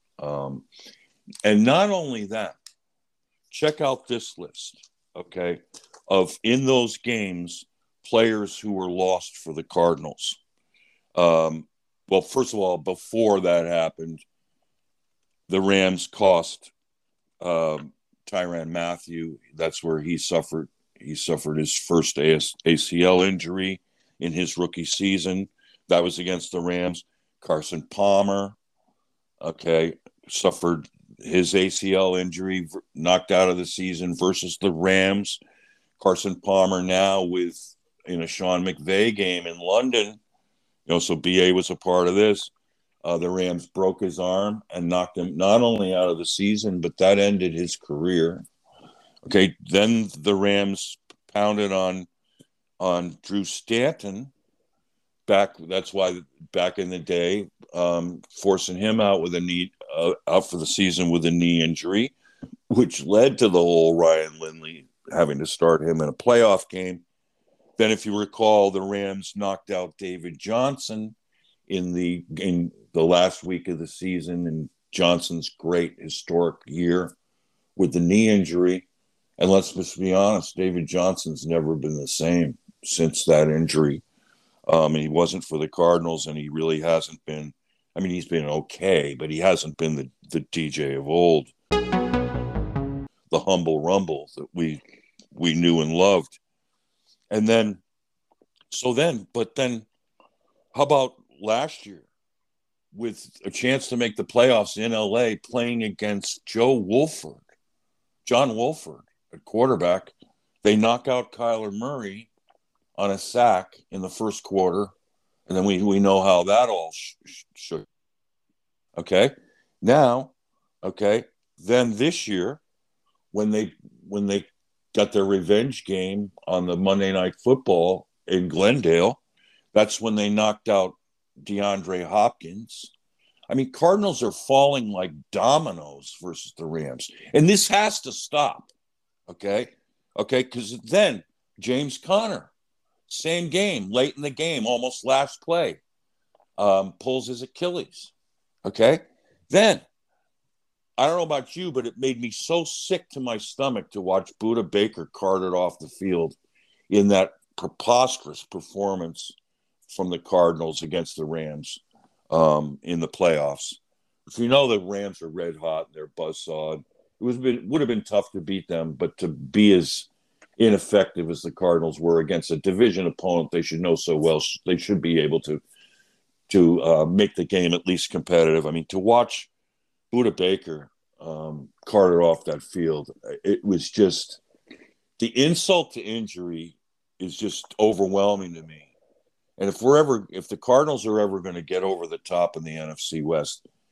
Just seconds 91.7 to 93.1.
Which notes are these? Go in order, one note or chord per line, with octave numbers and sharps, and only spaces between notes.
B1 G#4
F#3 B3
B1 B3
B1
G#1
C#3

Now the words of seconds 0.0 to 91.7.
Um, and not only that, check out this list, okay, of in those games, players who were lost for the Cardinals. Um, well, first of all, before that happened, the Rams cost um, Tyrann Mathieu. That's where he suffered. He suffered his first ACL injury in his rookie season. That was against the Rams. Carson Palmer, okay, suffered his ACL injury, knocked out of the season versus the Rams. Carson Palmer now with in a Sean McVay game in London. You know, so BA was a part of this. Uh, the Rams broke his arm and knocked him not only out of the season, but that ended his career. Okay, then the Rams pounded on on Drew Stanton back. That's why back in the day, um, forcing him out with a knee uh, out for the season with a knee injury, which led to the whole Ryan Lindley having to start him in a playoff game. Then, if you recall, the Rams knocked out David Johnson in the in the last week of the season in Johnson's great historic year with the knee injury. And let's just be honest, David Johnson's never been the same since that injury. Um, and he wasn't for the Cardinals, and he really hasn't been. I mean, he's been okay, but he hasn't been the, the DJ of old,